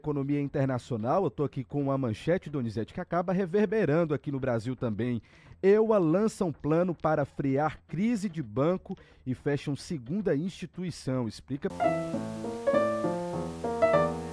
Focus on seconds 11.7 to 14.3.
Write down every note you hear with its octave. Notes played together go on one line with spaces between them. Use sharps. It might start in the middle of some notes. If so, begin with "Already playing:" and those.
Already playing: F2
F5
E3 E5
A2
A#3
C#5
A2 D5
F3
E2
A#3
E5
E2 D5